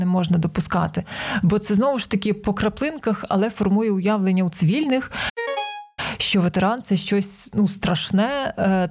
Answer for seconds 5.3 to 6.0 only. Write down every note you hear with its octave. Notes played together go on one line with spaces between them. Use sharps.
A#4
C#5
G#5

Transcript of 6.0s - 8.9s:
що ветеран це щось ну, страшне, е,